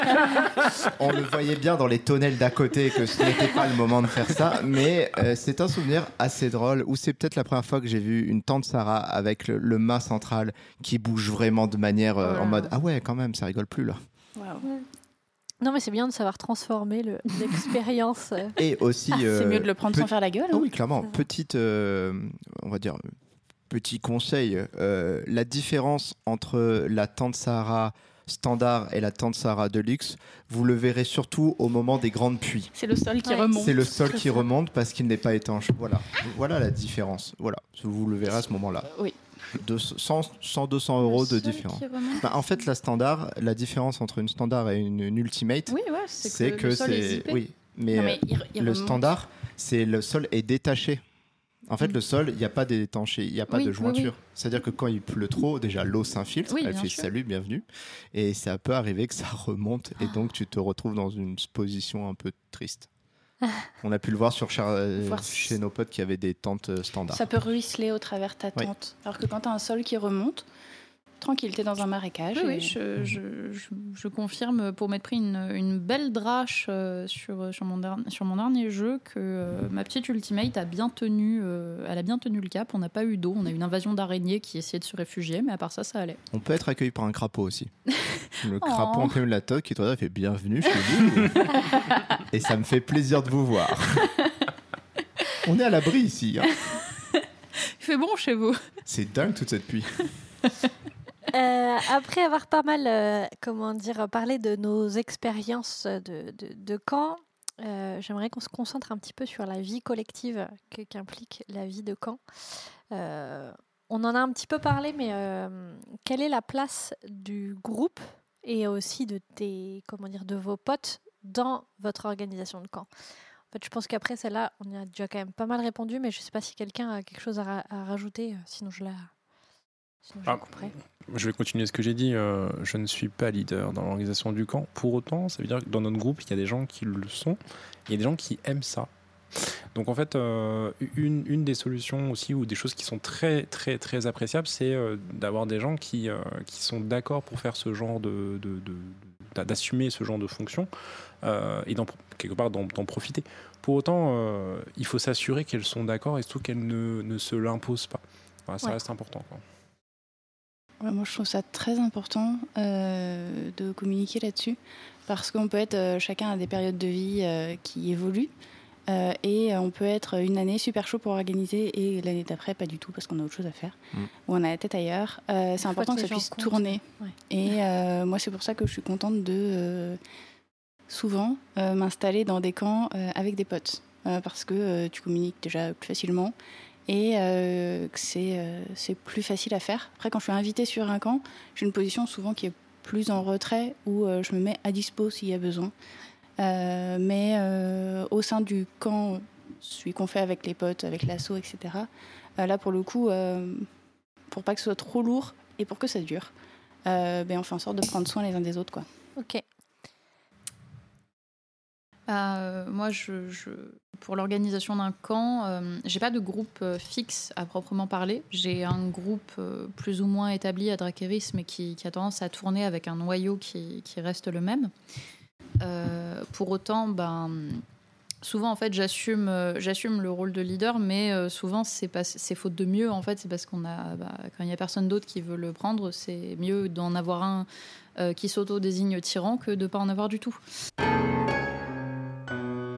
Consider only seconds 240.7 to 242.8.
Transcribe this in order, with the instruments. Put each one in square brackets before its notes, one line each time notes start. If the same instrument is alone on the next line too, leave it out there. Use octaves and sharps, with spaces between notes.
[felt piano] F1 C2 A#3 [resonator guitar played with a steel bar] D#3 G#4 A4
[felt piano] C#2 [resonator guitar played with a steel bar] C#5 G#5
[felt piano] C3
B2 F#6